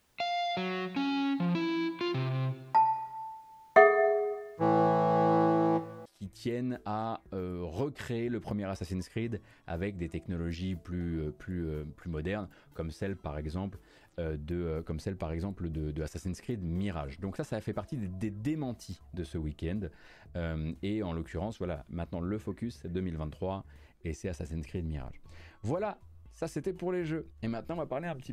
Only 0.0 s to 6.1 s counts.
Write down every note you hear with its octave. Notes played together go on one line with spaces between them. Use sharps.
F5
F#3
C#4
F3
E4
F4
C3
A5
G#4 A4 E5 F#5
A2 E3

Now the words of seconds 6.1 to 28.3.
tiennent à euh, recréer le premier Assassin's Creed avec des technologies plus, euh, modernes, comme celle par exemple de, comme Assassin's Creed Mirage. Donc ça, ça fait partie des, des démentis de ce week-end. et en l'occurrence, voilà, maintenant le focus c'est 2023 et c'est Assassin's Creed Mirage. Voilà ça, c'était pour les jeux. Et maintenant, on va parler un petit